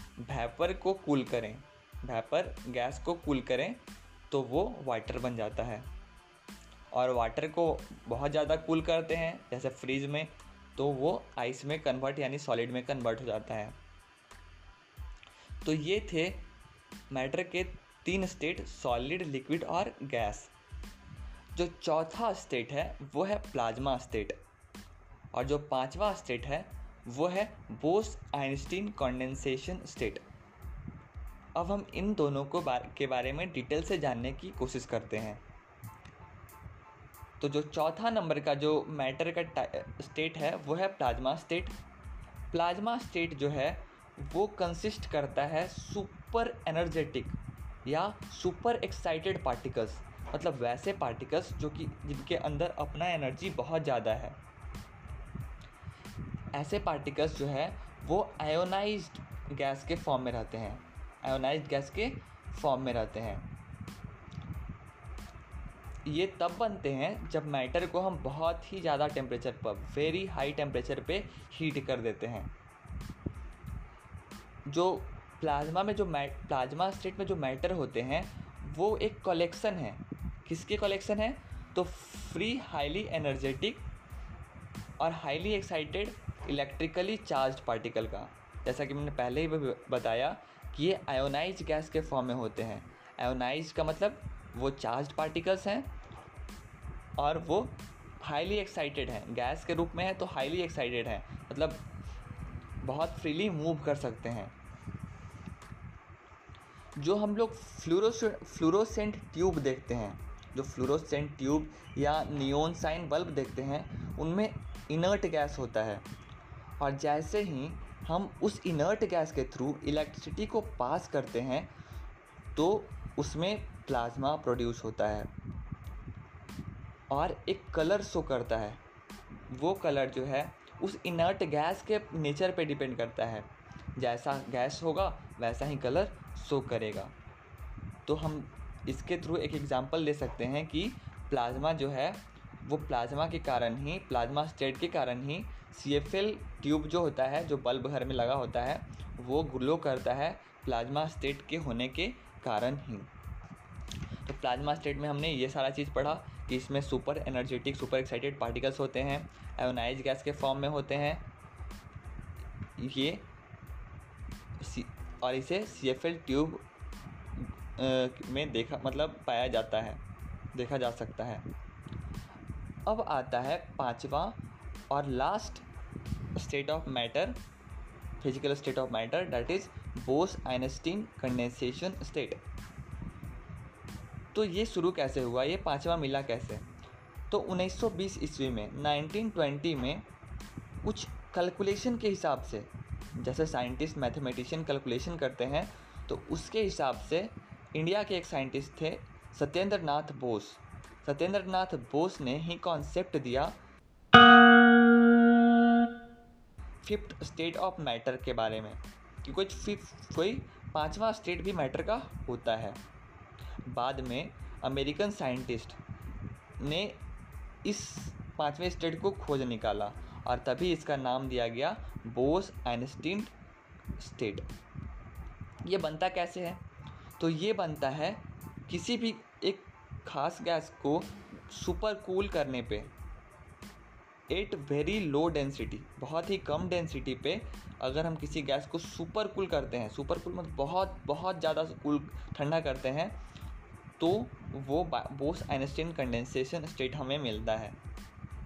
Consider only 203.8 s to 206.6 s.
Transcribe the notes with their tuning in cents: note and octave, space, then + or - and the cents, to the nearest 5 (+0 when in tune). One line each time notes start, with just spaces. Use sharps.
A#3 +15 F#5 +0 D#6 +0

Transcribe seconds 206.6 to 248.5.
फिफ्थ स्टेट ऑफ़ मैटर के बारे में, कि कुछ फिफ्थ कोई पांचवा स्टेट भी मैटर का होता है। बाद में अमेरिकन साइंटिस्ट ने इस पाँचवें स्टेट को खोज निकाला और तभी इसका नाम दिया गया बोस आइंस्टीन स्टेट ये बनता कैसे है? तो ये बनता है किसी भी एक खास गैस को सुपर कूल करने पे। एट वेरी लो डेंसिटी बहुत ही कम डेंसिटी पे अगर हम किसी गैस को सुपर कूल करते हैं, सुपर कूल मतलब बहुत बहुत ज़्यादा कूल, ठंडा करते हैं तो वो बोस आइनस्टीन कंडेंसेशन स्टेट हमें मिलता है।